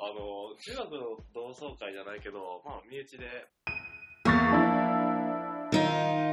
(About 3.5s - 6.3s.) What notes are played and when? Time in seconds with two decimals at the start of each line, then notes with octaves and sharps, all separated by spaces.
3.67 D#7
4.25 E2 A#3 C#6 A6
4.51 F3 D4 E4
5.72 D#3 D#4 F4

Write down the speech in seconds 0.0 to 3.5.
あの、中学の同窓会じゃないけど、まあ、身内で